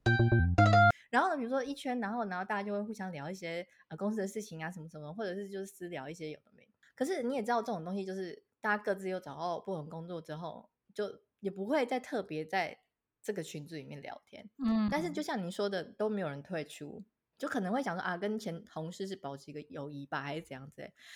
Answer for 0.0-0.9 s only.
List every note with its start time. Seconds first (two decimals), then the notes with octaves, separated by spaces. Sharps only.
0.06 A#2 G5
0.19 A#2
0.32 A#2
0.39 E2
0.45 F2
0.58 G#2 F5
0.66 E5
0.73 F5